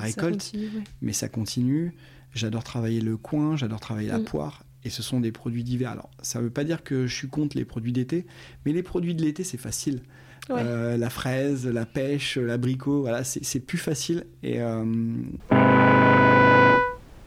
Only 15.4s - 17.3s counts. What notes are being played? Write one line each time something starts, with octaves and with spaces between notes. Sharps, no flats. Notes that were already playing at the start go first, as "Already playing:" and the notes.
G#2 C3 B4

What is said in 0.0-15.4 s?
récolte, continue, ouais. mais ça continue. J'adore travailler le coin, j'adore travailler la Mm. poire, et ce sont des produits d'hiver. Alors ça veut pas dire que je suis contre les produits d'été, mais les produits de l'été c'est facile. Ouais. Euh, la fraise, la pêche, l'abricot, voilà, c'est plus facile. Et euh,